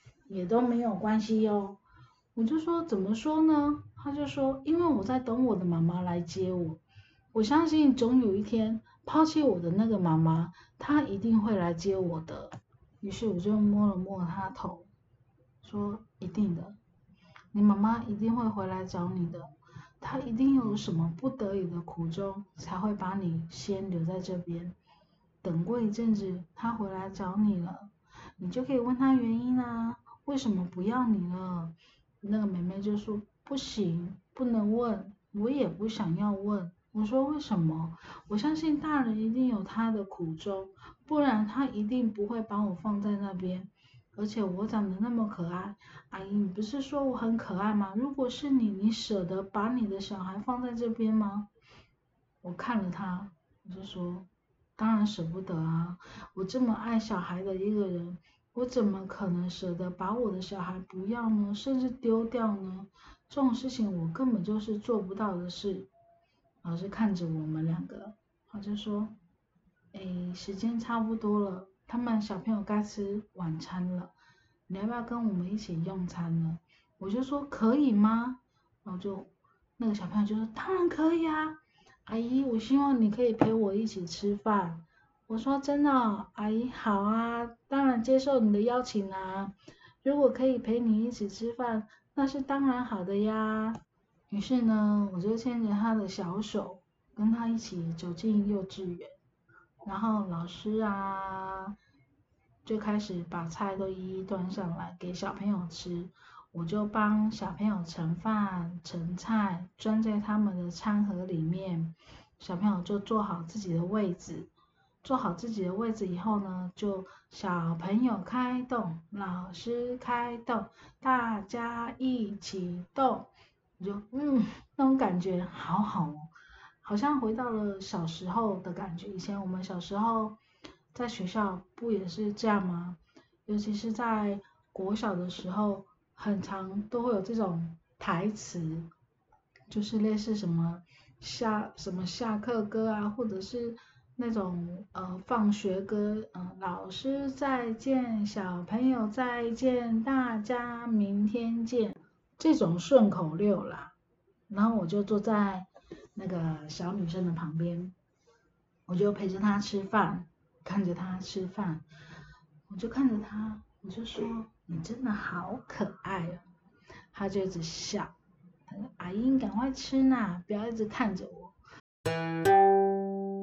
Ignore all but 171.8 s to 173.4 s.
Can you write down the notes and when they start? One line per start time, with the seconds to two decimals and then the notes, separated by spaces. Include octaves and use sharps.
172.06 E3
172.45 G3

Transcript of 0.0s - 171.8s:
也都没有关系哟。”我就说：“怎么说呢？”他就说：“因为我在等我的妈妈来接我，我相信总有一天抛弃我的那个妈妈，她一定会来接我的。”于是我就摸了摸她头。说一定的，你妈妈一定会回来找你的，她一定有什么不得已的苦衷，才会把你先留在这边。等过一阵子，她回来找你了，你就可以问她原因啦，为什么不要你了？那个妹妹就说不行，不能问，我也不想要问。我说为什么？我相信大人一定有他的苦衷，不然他一定不会把我放在那边。而且我长得那么可爱，阿姨，你不是说我很可爱吗？如果是你，你舍得把你的小孩放在这边吗？我看了他，我就说，当然舍不得啊！我这么爱小孩的一个人，我怎么可能舍得把我的小孩不要呢？甚至丢掉呢？这种事情我根本就是做不到的事。老师看着我们两个，他就说，哎，时间差不多了。他们小朋友该吃晚餐了，你要不要跟我们一起用餐呢？我就说可以吗？然后就那个小朋友就说当然可以啊，阿姨，我希望你可以陪我一起吃饭。我说真的，阿姨好啊，当然接受你的邀请啊。如果可以陪你一起吃饭，那是当然好的呀。于是呢，我就牵着他的小手，跟他一起走进幼稚园。然后老师啊，就开始把菜都一一端上来给小朋友吃，我就帮小朋友盛饭、盛菜，装在他们的餐盒里面。小朋友就坐好自己的位置，坐好自己的位置以后呢，就小朋友开动，老师开动，大家一起动，就嗯，那种感觉好好哦。好像回到了小时候的感觉。以前我们小时候在学校不也是这样吗？尤其是在国小的时候，很常都会有这种台词，就是类似什么下什么下课歌啊，或者是那种呃放学歌，嗯，老师再见，小朋友再见，大家明天见，这种顺口溜啦。然后我就坐在。那个小女生的旁边，我就陪着她吃饭，看着她吃饭，我就看着她，我就说：“你真的好可爱哦。”她就一直笑，她说：“阿英，赶快吃呐，不要一直看着我。”